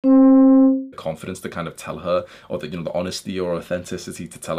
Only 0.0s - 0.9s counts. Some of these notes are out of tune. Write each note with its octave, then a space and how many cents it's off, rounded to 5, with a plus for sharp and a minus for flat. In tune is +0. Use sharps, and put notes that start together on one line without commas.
C4 +35 C5 +10